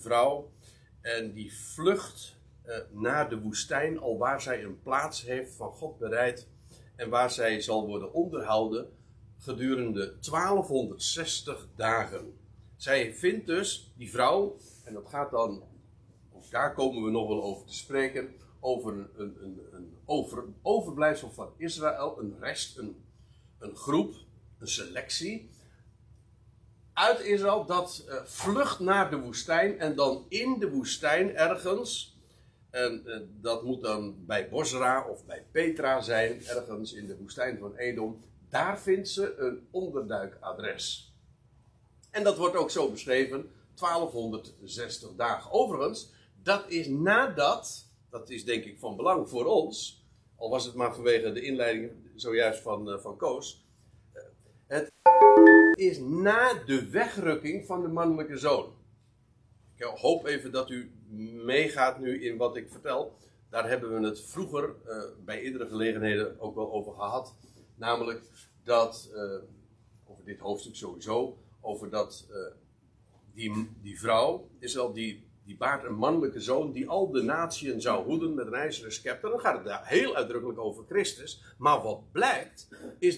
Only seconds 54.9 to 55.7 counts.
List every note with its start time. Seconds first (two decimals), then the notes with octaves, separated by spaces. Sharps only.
55.06 C5 A5
55.21 G#4
55.37 E4
55.47 A6
55.52 E4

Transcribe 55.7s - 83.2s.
is na de wegrukking van de mannelijke zoon. Ik hoop even dat u meegaat nu in wat ik vertel. Daar hebben we het vroeger uh, bij eerdere gelegenheden ook wel over gehad. Namelijk dat, uh, over dit hoofdstuk sowieso, over dat uh, die, die vrouw, Israël, die, die baart een mannelijke zoon die al de natieën zou hoeden met een ijzeren scepter. Dan gaat het daar heel uitdrukkelijk over Christus. Maar wat blijkt, is